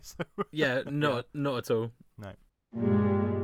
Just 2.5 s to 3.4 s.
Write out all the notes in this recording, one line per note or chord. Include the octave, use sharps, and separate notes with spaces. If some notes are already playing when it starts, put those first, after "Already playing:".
G2 A#2 G3 G#3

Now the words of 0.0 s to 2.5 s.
So yeah, not not at all. no.